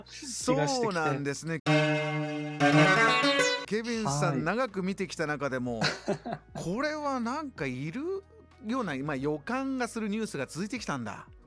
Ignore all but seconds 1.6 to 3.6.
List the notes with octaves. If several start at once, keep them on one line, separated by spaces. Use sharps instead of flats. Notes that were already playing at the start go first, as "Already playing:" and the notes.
D3
C#3
D3
E3
F#3
A3
B3
C#4
B4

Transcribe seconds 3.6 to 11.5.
ケビンさん、はい。長く見てきた中でもこれはなんかいるような、まあ、予感がするニュースが続いてきたんだ。